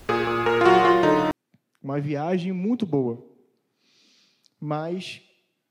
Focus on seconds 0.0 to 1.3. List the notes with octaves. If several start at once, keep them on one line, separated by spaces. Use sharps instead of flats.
A#2 G#4
A#2
A#2 A#4
F4
F#3 F#4
F#3 F4
D3 D#4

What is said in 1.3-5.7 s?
uma viagem muito boa. Mas